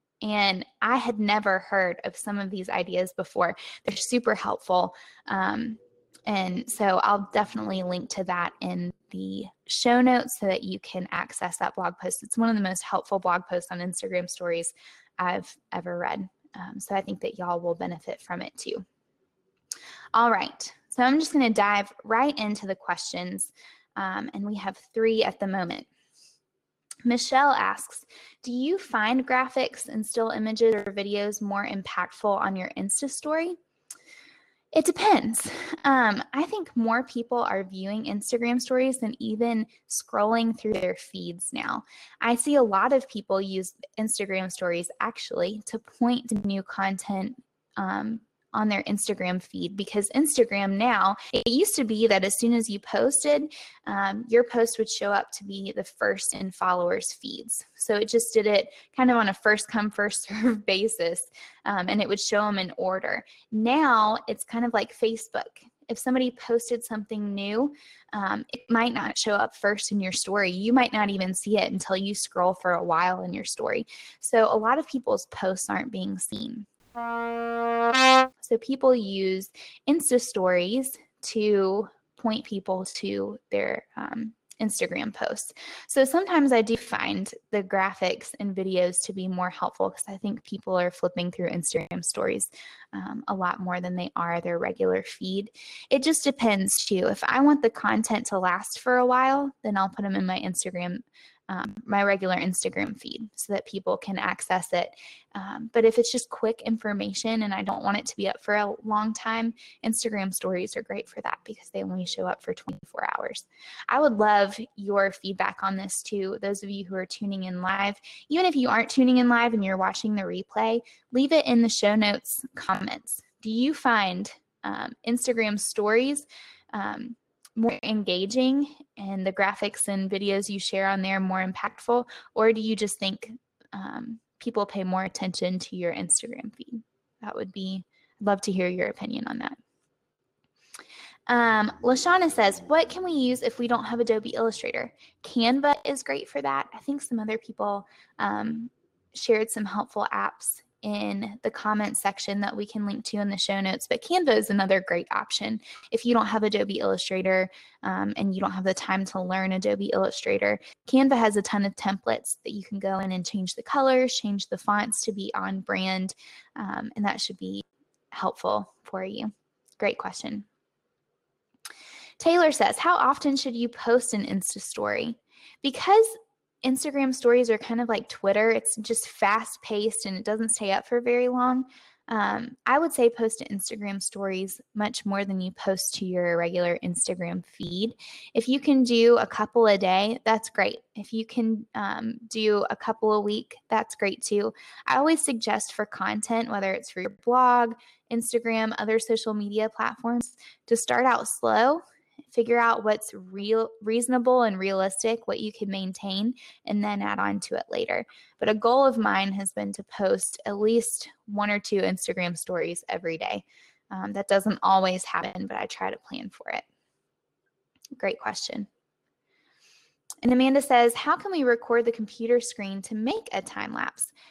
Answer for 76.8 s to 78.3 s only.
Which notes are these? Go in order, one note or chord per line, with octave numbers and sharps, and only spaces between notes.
A#3
C4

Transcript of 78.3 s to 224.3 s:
So people use Insta stories to point people to their um, Instagram posts. So sometimes I do find the graphics and videos to be more helpful because I think people are flipping through Instagram stories um, a lot more than they are their regular feed. It just depends too. If I want the content to last for a while, then I'll put them in my Instagram um, my regular Instagram feed so that people can access it. Um, but if it's just quick information and I don't want it to be up for a long time, Instagram stories are great for that because they only show up for 24 hours. I would love your feedback on this too. Those of you who are tuning in live, even if you aren't tuning in live and you're watching the replay, leave it in the show notes comments. Do you find um, Instagram stories? Um, more engaging and the graphics and videos you share on there more impactful? Or do you just think um, people pay more attention to your Instagram feed? That would be, I'd love to hear your opinion on that. Um, Lashana says, What can we use if we don't have Adobe Illustrator? Canva is great for that. I think some other people um, shared some helpful apps in the comments section that we can link to in the show notes. But Canva is another great option. If you don't have Adobe Illustrator um, and you don't have the time to learn Adobe Illustrator, Canva has a ton of templates that you can go in and change the colors, change the fonts to be on brand, um, and that should be helpful for you. Great question. Taylor says, How often should you post an Insta story? Because Instagram stories are kind of like Twitter. It's just fast paced and it doesn't stay up for very long. Um, I would say post to Instagram stories much more than you post to your regular Instagram feed. If you can do a couple a day, that's great. If you can um, do a couple a week, that's great too. I always suggest for content, whether it's for your blog, Instagram, other social media platforms, to start out slow figure out what's real reasonable and realistic what you can maintain and then add on to it later. But a goal of mine has been to post at least one or two instagram stories every day. Um, that doesn't always happen but i try to plan for it. Great question. And amanda says how can we record the computer screen to make a time lapse?